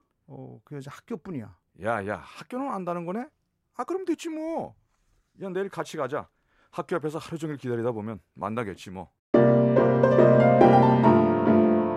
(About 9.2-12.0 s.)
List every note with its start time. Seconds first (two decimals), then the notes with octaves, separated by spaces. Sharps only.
9.34 C3 G3 A#3 D5
9.76 C3 G3 A#3 C5
10.03 C5
10.11 D5
10.18 C3 G3 A#3 D#5
10.40 F5
10.61 C3 G3 A#3 G5
10.73 G5
10.82 A5
11.03 G2 F3 A3 A#5
11.46 G2 F3 A3